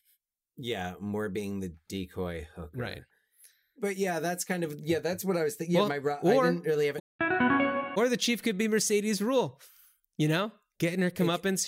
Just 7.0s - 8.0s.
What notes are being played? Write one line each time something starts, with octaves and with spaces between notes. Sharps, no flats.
E4
F#4
B3
C#4
C#5